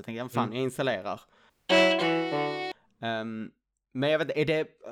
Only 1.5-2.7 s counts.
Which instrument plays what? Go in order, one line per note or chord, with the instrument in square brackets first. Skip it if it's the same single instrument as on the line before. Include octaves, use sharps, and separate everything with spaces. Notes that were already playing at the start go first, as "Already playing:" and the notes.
[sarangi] F#3 [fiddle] E4
[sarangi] E3 [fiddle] F#4
[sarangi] D3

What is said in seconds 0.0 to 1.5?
Jag tänkte, fan, jag installerar.